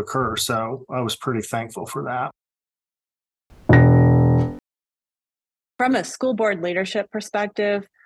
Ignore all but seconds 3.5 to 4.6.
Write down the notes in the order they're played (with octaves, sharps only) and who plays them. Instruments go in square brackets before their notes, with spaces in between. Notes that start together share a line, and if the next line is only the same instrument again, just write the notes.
[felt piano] E1 A#6